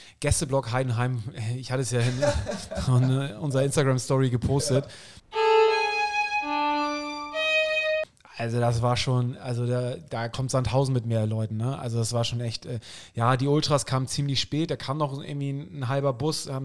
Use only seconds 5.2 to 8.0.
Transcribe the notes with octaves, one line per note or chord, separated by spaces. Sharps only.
G#4 A4
G#5
D4
D6
D#5